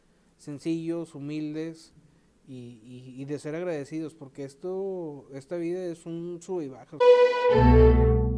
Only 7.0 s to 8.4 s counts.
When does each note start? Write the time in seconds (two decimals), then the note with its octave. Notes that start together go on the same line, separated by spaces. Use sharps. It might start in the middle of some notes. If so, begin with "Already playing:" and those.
Already playing: B4
7.51 C2 B2 A3 A4